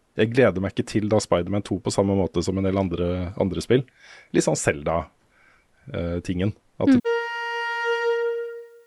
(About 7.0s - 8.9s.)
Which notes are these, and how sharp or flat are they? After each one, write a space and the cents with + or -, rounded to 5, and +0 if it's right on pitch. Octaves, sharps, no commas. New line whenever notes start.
A#4 +10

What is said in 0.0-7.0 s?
Jeg gleder meg ikke til da Spiderman 2 på samme måte som en del andre, andre spill. Litt sånn Zelda-tingen. At Mm.